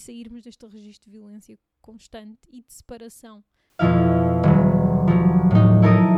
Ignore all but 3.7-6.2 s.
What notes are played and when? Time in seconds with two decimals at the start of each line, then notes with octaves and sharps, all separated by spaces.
3.79 F2 B2 F3 E4 F5
4.43 D#1 F#3
5.07 F3 F#3
5.51 A2 D#4
5.82 E4 A4 A#4 A#5 D#6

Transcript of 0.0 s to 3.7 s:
sairmos deste registro de violência constante e de separação.